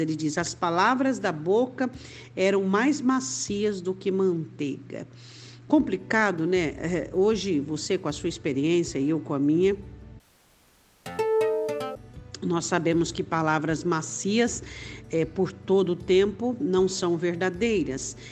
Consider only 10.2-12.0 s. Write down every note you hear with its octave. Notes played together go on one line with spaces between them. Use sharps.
F2
A4
D#4
D4
C4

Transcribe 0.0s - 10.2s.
Ele diz: as palavras da boca eram mais macias do que manteiga. Complicado, né? É, hoje, você com a sua experiência e eu com a minha,